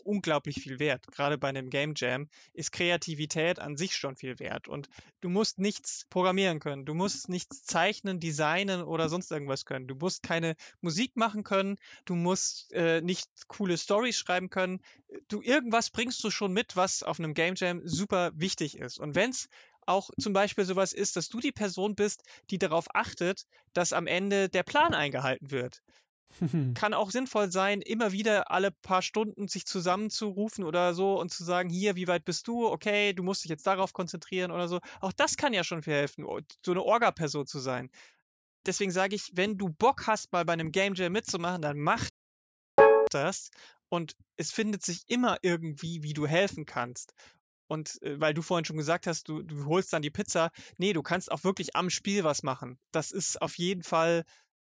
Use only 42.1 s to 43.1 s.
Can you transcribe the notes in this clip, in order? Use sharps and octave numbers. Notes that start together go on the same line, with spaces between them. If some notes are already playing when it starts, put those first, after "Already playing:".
A4 C#5 G#5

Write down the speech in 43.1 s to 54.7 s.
das. Und es findet sich immer irgendwie, wie du helfen kannst. Und äh, weil du vorhin schon gesagt hast, du, du holst dann die Pizza. Nee, du kannst auch wirklich am Spiel was machen. Das ist auf jeden Fall